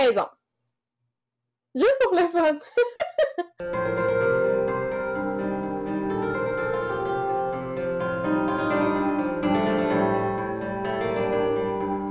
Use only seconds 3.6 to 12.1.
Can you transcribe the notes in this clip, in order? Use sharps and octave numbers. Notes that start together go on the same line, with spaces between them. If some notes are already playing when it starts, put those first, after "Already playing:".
Already playing: F3
A2 C5
A#4
F3 C5
A#4
C3
G3
C3 C5
G3 A#4
G2
D#3 G3
G2
D#3 G3
A#2 A4
A#4
F3 C5
A#4
A#2 A4
F4
F3
G4
C3 G4
F3
C3
F3
A2 F4
G3 D#4
A2 F4
D#4
G3 D4
D#4
G2
F3
G2 D4
A3
F3 A3
A3
A2 G3
G3
A2
G3
A2 A3
A#3
G3
D4
A2 D4
G3
G2